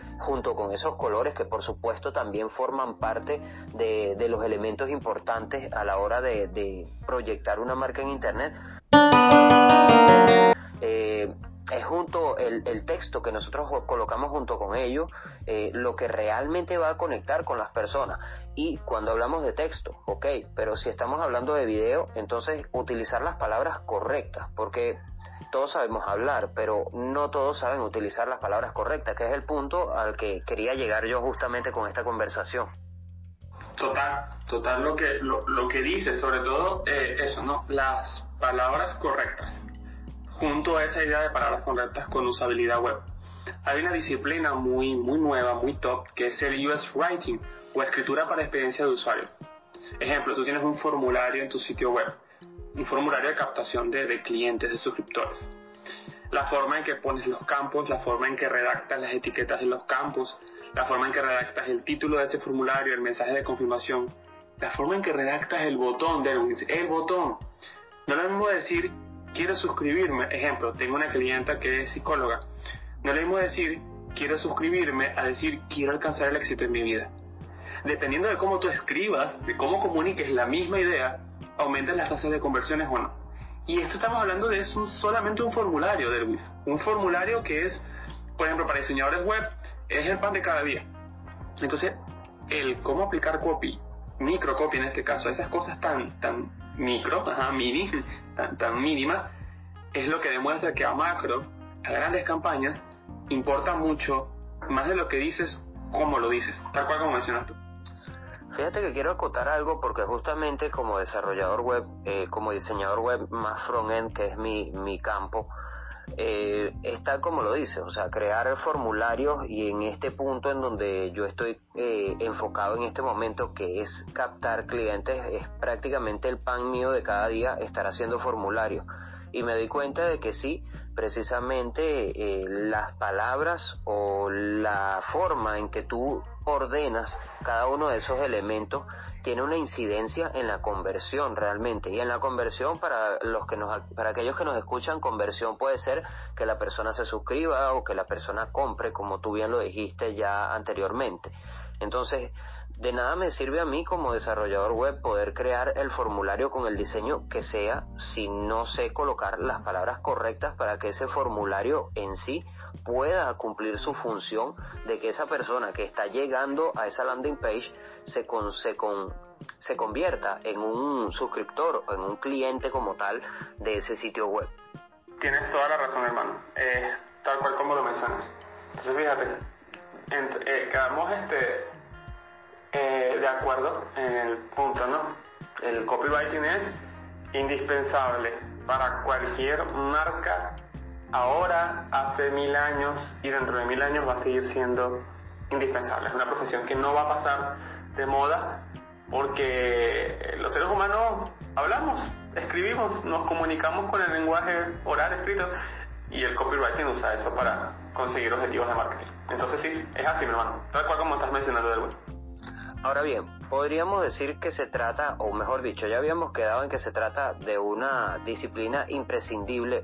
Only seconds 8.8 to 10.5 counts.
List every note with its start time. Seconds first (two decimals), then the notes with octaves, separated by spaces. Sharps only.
8.93 D4
9.12 B3
9.31 D4
9.50 B3
9.69 D#4
9.89 A#3
10.08 F#3
10.27 A#3